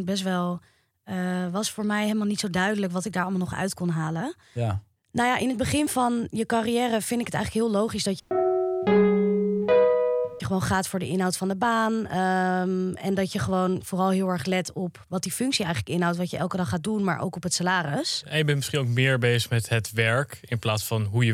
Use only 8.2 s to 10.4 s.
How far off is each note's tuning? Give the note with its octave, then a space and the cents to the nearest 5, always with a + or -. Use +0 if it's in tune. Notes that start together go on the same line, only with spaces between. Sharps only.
F#4 +0 E5 +0
G3 -20 G#4 +0
B4 -5 D#5 +0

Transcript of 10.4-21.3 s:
je gewoon gaat voor de inhoud van de baan. ehm, en dat je gewoon vooral heel erg let op wat die functie eigenlijk inhoudt, wat je elke dag gaat doen, maar ook op het salaris. En je bent misschien ook meer bezig met het werk in plaats van hoe je